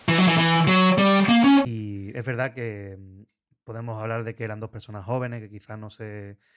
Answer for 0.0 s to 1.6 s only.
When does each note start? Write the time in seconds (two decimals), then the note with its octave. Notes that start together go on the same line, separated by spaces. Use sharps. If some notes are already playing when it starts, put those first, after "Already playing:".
0.09 E3
0.18 F#3
0.27 E3
0.38 E3
0.67 F#3
0.98 G3
1.29 A#3
1.44 C#4